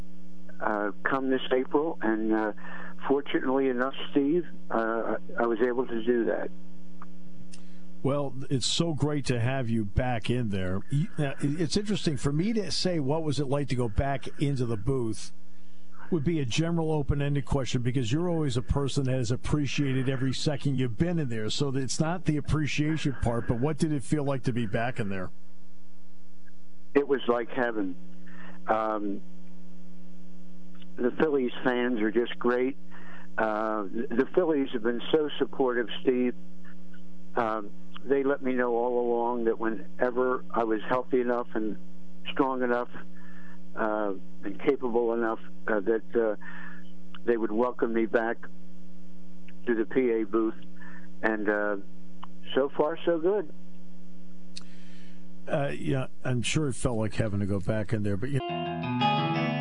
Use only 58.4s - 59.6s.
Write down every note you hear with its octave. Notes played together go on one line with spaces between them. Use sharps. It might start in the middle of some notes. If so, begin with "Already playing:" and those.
Already playing: F4
E2
E2
B2
D2 G#4
E3
D2 B3